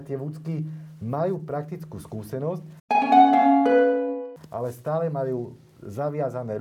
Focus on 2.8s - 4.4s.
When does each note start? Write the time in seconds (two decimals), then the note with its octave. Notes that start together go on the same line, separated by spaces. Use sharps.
2.91 G#5
3.02 C#4
3.12 F#5
3.33 C#4 F5
3.65 B4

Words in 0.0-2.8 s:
tie vúcky majú praktickú skúsenosť,